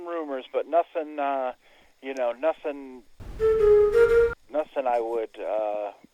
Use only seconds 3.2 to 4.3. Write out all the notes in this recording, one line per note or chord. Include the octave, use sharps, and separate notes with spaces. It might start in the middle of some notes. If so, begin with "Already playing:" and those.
A4
G#4
A#4
A#4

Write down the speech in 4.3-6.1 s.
Nothing I would. Uh,